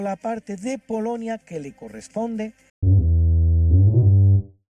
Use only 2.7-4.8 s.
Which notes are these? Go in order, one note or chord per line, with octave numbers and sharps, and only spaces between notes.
F#2
G2
E2
F#2
G2
A2
B2
G2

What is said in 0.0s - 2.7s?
la parte de Polonia que le corresponde